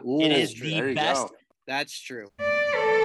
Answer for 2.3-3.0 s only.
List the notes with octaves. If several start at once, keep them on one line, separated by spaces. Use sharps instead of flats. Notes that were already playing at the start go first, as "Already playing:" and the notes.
D5
A4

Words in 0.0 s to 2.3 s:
Ooh, It is the you best. go. That's true.